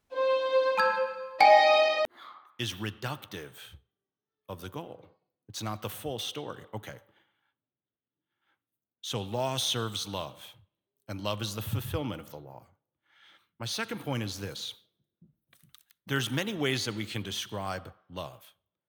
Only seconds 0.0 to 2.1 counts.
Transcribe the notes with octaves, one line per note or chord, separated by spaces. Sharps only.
C5
A5 E6 G#6
D#5 G5 G#5